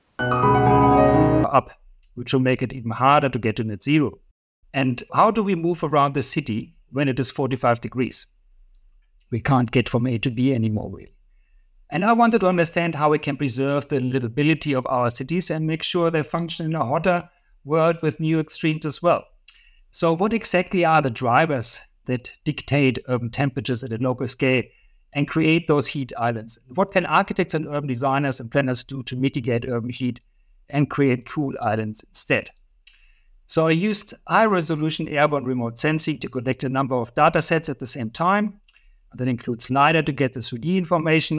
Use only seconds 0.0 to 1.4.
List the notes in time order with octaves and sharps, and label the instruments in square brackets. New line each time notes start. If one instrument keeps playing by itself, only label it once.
[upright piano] B2 F#6
D#6
C#2 B5
F#5
C#2 G#5
F#5
B2 C#5
D#5
D#3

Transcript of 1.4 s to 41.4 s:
up, which will make it even harder to get to net zero. And how do we move around the city when it is 45 degrees? We can't get from A to B anymore, really. And I wanted to understand how we can preserve the livability of our cities and make sure they function in a hotter world with new extremes as well. So, what exactly are the drivers that dictate urban temperatures at a local scale and create those heat islands. What can architects and urban designers and planners do to mitigate urban heat and create cool islands instead? So I used high resolution airborne remote sensing to collect a number of data sets at the same time. That includes LiDAR to get the 3D information